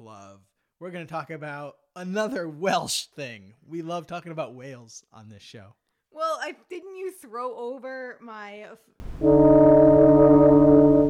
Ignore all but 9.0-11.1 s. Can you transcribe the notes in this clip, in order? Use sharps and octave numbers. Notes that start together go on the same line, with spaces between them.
D3 D#4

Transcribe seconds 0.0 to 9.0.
love, we're going to talk about another Welsh thing. We love talking about whales on this show. Well, I didn't you throw over my